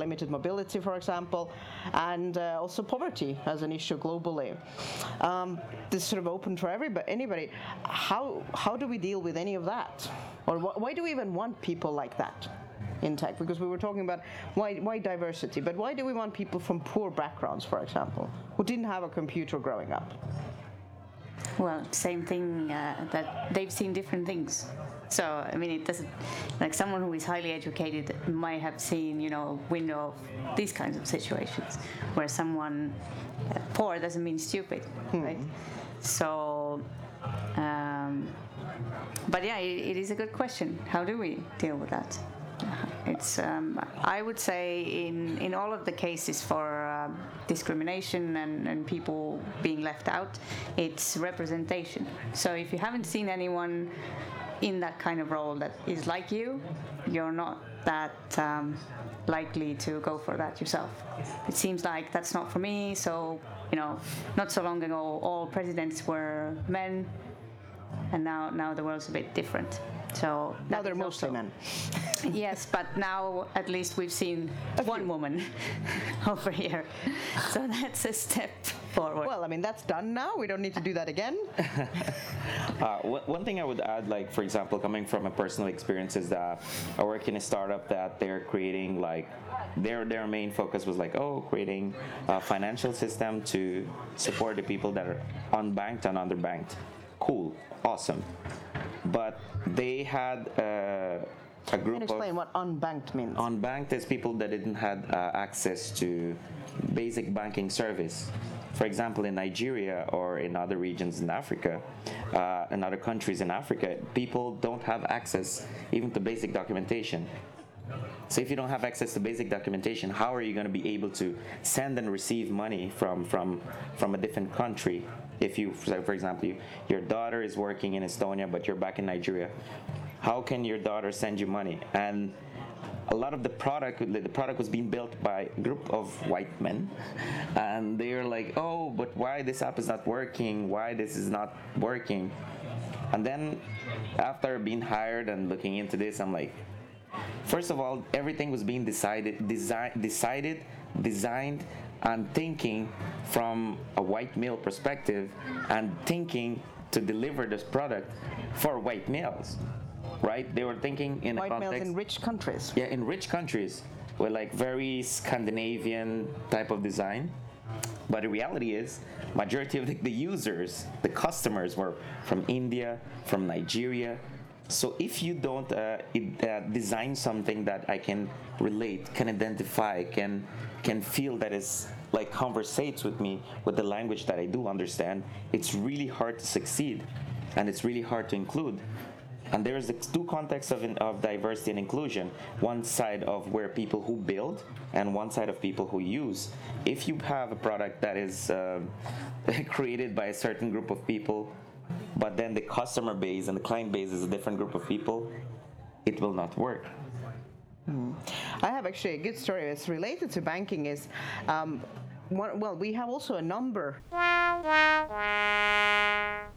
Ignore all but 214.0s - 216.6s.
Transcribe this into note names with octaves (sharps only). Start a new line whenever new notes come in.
F4
D#4
G#3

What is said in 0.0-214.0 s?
limited mobility, for example, and uh, also poverty as an issue globally. Um, this is sort of open for everybody. Anybody, how how do we deal with any of that, or wh- why do we even want people like that? In tech because we were talking about why, why diversity, but why do we want people from poor backgrounds, for example, who didn't have a computer growing up? Well, same thing uh, that they've seen different things. So I mean, it doesn't like someone who is highly educated might have seen you know window of these kinds of situations, where someone uh, poor doesn't mean stupid, right? So. Um, but yeah, it, it is a good question. How do we deal with that? It's um, I would say in in all of the cases for uh, discrimination and, and people being left out, it's representation. So if you haven't seen anyone in that kind of role that is like you, you're not that um, likely to go for that yourself. It seems like that's not for me. So you know, not so long ago, all presidents were men, and now now the world's a bit different. So Now that they're is mostly also- men. Yes, but now at least we've seen one woman over here. So that's a step forward. Well, I mean, that's done now. We don't need to do that again. Uh, one, one thing I would add, like for example, coming from a personal experience, is that I work in a startup that they're creating like their their main focus was like oh creating a financial system to support the people that are unbanked and underbanked. Cool, awesome, but they had uh, a group And of explain what unbanked means. unbanked is people that didn't have uh, access to basic banking service. For example, in Nigeria or in other regions in Africa, uh, in other countries in Africa, people don't have access even to basic documentation. So if you don't have access to basic documentation, how are you going to be able to send and receive money from from from a different country? If you, for example, you, your daughter is working in Estonia, but you're back in Nigeria, how can your daughter send you money? And a lot of the product, the product was being built by a group of white men, and they were like, "Oh, but why this app is not working? Why this is not working?" And then, after being hired and looking into this, I'm like, First of all, everything was being decided, desi- decided, designed, and thinking from a white male perspective, and thinking to deliver this product for white males, right? They were thinking in a White males in rich countries. yeah, in rich countries with like very Scandinavian type of design. But the reality is, majority of the, the users, the customers, were from India, from Nigeria. So if you don't uh, it, uh, design something that I can relate, can identify, can can feel that is like conversates with me with the language that I do understand, it's really hard to succeed, and it's really hard to include. And there's the two contexts of, of diversity and inclusion. One side of where people who build, and one side of people who use. If you have a product that is uh, created by a certain group of people, but then the customer base and the client base is a different group of people, it will not work. I have actually a good story. It's related to banking. Is um, well, we have also a number